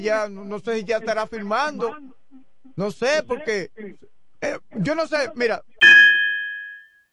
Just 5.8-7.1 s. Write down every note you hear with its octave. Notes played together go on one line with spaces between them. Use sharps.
G#6 A6 D#7 G7